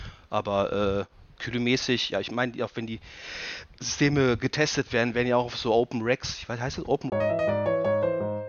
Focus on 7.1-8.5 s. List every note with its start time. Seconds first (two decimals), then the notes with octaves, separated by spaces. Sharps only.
7.12 G#2 C#5
7.20 D#5
7.29 E3 E5
7.39 D#5
7.48 G#2 D5
7.66 E3 C#5
7.84 G#2 C#5
8.03 E3 C5
8.20 G#2